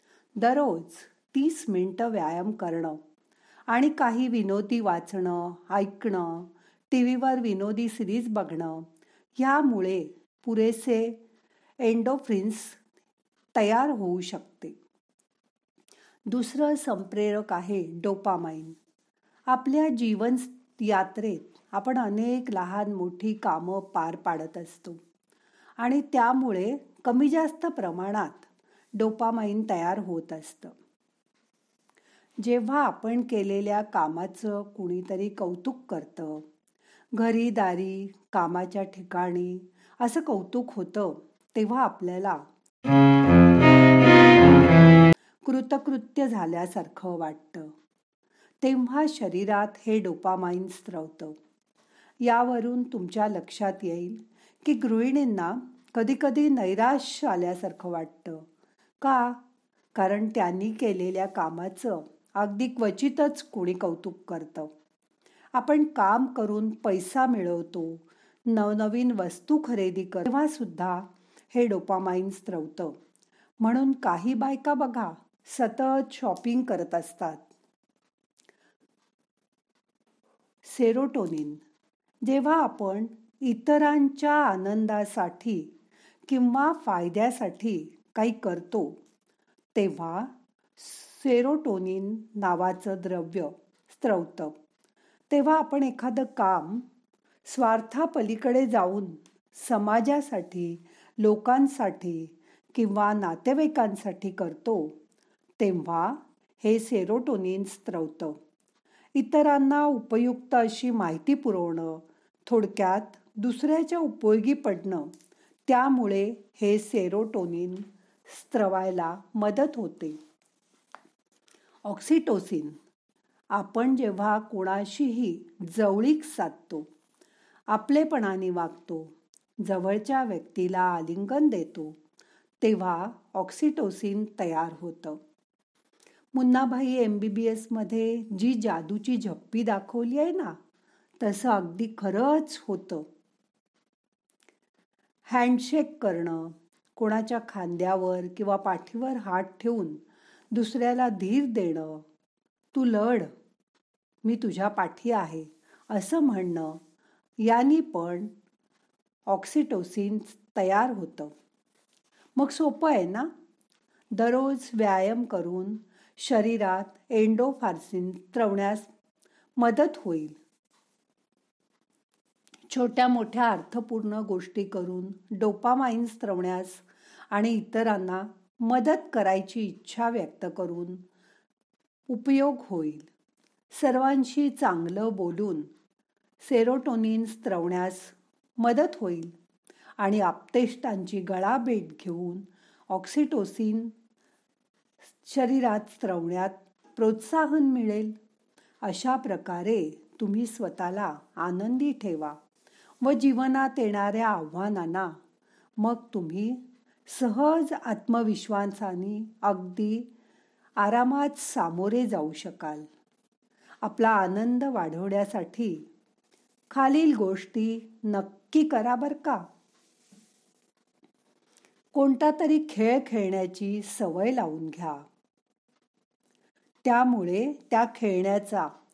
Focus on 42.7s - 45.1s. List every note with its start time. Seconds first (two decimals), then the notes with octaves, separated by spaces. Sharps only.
42.86 C#3
43.27 F2
43.59 C3 D#4
44.00 B3 D#4 F4
44.38 F2 C#3
44.68 E3